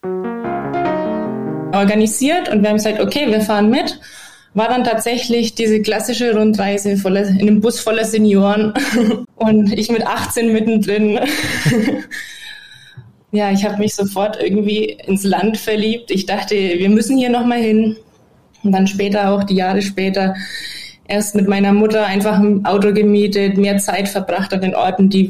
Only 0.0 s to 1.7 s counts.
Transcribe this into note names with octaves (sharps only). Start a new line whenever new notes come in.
F#3 F#4
A#3
C#2 F4
C#3
F4
F#3 D#4
A3
C3
D#3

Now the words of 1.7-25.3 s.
organisiert und wir haben gesagt, okay, wir fahren mit. War dann tatsächlich diese klassische Rundreise voller, in einem Bus voller Senioren und ich mit 18 mittendrin. ja, ich habe mich sofort irgendwie ins Land verliebt. Ich dachte, wir müssen hier nochmal hin. Und dann später, auch die Jahre später, erst mit meiner Mutter einfach ein Auto gemietet, mehr Zeit verbracht an den Orten, die